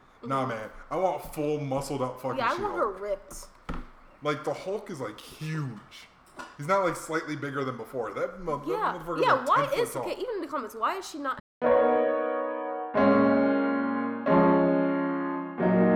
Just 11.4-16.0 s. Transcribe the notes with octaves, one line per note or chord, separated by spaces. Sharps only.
B3 D#4 A#4 C#5
A#2 G#3 C#4
F3 G#3 C#4
A#2 F#3 A#3 D#4